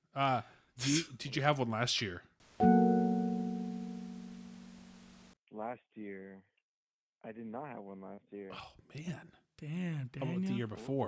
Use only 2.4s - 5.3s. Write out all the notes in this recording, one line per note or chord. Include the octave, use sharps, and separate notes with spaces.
F#3 A#3 B3 A4 F#5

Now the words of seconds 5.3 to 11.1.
Last year, I did not have one last year. Oh man. Damn, How about the year before?